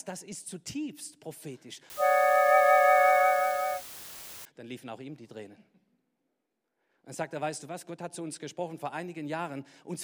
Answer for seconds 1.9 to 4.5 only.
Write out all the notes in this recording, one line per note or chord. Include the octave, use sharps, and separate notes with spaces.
C#5 D5 F#5 D#6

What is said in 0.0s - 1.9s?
Das ist zutiefst prophetisch.